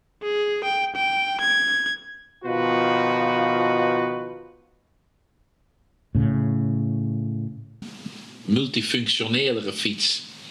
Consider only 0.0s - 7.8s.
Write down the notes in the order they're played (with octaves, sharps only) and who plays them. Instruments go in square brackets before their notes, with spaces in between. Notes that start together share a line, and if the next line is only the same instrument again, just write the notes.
[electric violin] G#4
G5
G5
G#6
[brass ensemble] B2 D#3 F3 F4 F#4 B4
[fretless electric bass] A2 C#3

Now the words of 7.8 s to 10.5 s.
multifunctionelere fiets.